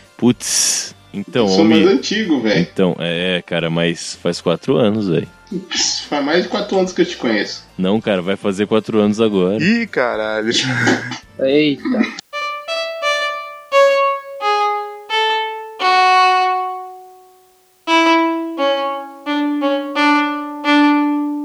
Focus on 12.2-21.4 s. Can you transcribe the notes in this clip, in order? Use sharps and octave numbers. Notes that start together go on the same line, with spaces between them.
D5
E5
D5
C#5
G#4
A4
F#4
E4
C#4
D4
C#4
D4
D4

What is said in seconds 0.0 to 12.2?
Putz. Então, Eu sou mais homem. antigo, velho. Então, é, cara, mas faz quatro anos, velho. Faz mais de 4 anos que eu te conheço. Não, cara, vai fazer quatro anos agora. Ih, caralho. Eita.